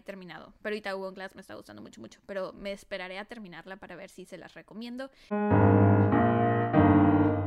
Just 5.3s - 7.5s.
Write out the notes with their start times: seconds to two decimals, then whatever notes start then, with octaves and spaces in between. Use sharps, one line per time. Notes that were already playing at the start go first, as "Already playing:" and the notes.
Already playing: G#3
5.50 G#1 G2 D#3
6.12 A#1 A#2
6.73 G1 G2 D#3 A#3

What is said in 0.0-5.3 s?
terminado. Pero Itaewon Class me está gustando mucho, mucho, pero me esperaré a terminarla para ver si se las recomiendo.